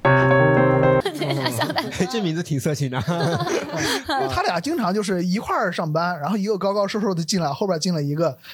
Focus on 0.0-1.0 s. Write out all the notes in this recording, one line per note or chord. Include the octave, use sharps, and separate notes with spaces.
C3 C#5
C3
C#5
D#3
C4 C5
D#3
C5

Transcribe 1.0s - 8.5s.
铁甲小坦克， 这名字挺色情的。他俩经常就是一块儿上班，然后一个高高瘦瘦的进来，后边进了一个。